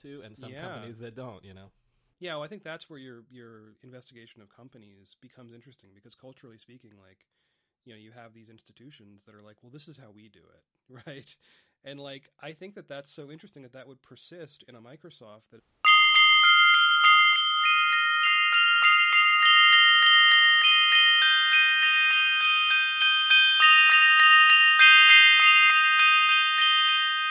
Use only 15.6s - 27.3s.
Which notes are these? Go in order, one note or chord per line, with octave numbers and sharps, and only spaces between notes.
D#6 C7 G7
D#6 C7 G7
F6 C7 G7
F6 C7 G7
D#6 C7 G7
D#6 C7 G7
A#6 D#7 G7
A#6 D#7 G7
F6 C7 F7
F6 C7 F7
D#6 C7 F7
D#6 C7 F7
A#6 G7
A#6 G7
A#6 G7
A#6 G7
A#6 D#7 G7
A#6 D#7 G7
G6 D#7 G7
G6 D#7 G7
D#6 A#6 G7
D#6 A#6 G7
G6 D#7 G7
G6 D#7 G7
G6 D#7 G7
G6 D#7 G7
D#6 A#6 F7
D#6 A#6 F7
A#6 F7
A#6 F7
G6 C7 D#7 G7
G6 C7 D#7 G7
D#6 C7 F7
D#6 C7 F7
G6 D#7 G7
G6 D#7 G7
A#6 D#7 G7
A#6 D#7 G7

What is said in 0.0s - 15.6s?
too, and some yeah. companies that don't. You know. Yeah, well, I think that's where your your investigation of companies becomes interesting because culturally speaking, like you know, you have these institutions that are like, well, this is how we do it, right? And like, I think that that's so interesting that that would persist in a Microsoft that